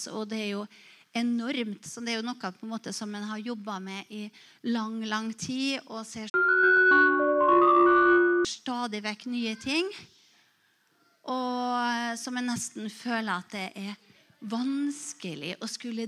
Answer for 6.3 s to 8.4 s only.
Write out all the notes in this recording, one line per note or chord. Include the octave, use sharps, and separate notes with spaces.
F#4 F6
F#6
F#4 G6
F#6
D4 C#6
D5
C6
F4 C#6
D#6
D6
F4
F#6
F4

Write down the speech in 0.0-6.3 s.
Og det er jo enormt. Så det er jo noe på en måte som en har jobba med i lang, lang tid og ser